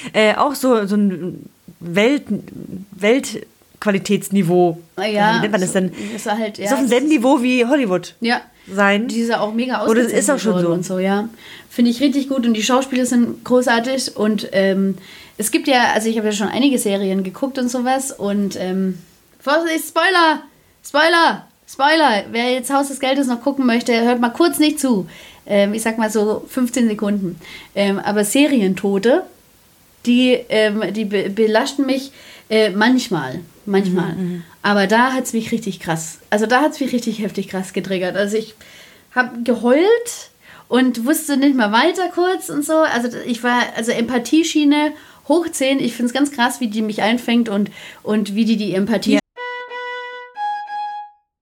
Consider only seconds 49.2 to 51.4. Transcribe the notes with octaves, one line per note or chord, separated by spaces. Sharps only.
B4
B4
G#5
G#5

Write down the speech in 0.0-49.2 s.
äh, auch so, so ein Welt, Weltqualitätsniveau. Ja, wie nennt man das denn? Ist halt, ja, ist auf demselben Niveau wie Hollywood Ja. sein. Die ist ja auch mega Oder ist auch schon so. und so, ja. Finde ich richtig gut und die Schauspieler sind großartig und ähm, es gibt ja, also ich habe ja schon einige Serien geguckt und sowas und ähm, Vorsicht, Spoiler! Spoiler! Spoiler, wer jetzt Haus des Geldes noch gucken möchte, hört mal kurz nicht zu. Ähm, ich sag mal so 15 Sekunden. Ähm, aber Serientote, die, ähm, die be belasten mich äh, manchmal. Manchmal. Mhm, aber da hat es mich richtig krass. Also da hat es mich richtig heftig krass getriggert. Also ich habe geheult und wusste nicht mal weiter kurz und so. Also ich war, also Empathieschiene hoch 10. Ich finde es ganz krass, wie die mich einfängt und, und wie die die Empathie Ja.